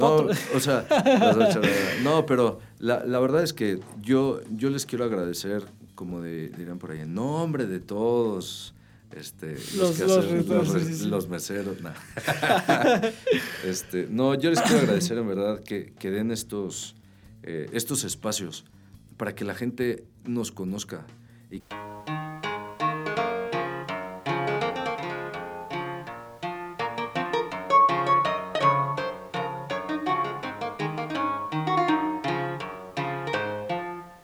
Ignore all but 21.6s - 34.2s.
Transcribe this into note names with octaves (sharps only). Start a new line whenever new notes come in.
G#2
D#3
G#2 G#3
D#3 A#3
G#3
F#2 A#3
C#3 F3
F#2
C#3 F3
G#3
F2 A#3
C4
A#3
C#3 F3
G#3
F2
C#3 F3
A#2
F3
A#2 A#3
A#3
F3 C4
A#4
F#2
C#5
C#3 F3
C#5
F#2 D#5
D#5
C#3 F3 C#5
F#2 C5
C#3 F3 A#4
F#2 C#5
D#4
C#3 F3 F#4
G#3
G#2 C4
A#3
D#3 G#3
A#3
D#4
G#2 C#4
D#3
F#4
F4
F#2 D#4
C#3 F3
F#2
C#3 F3
A#4
G#2 C5
F3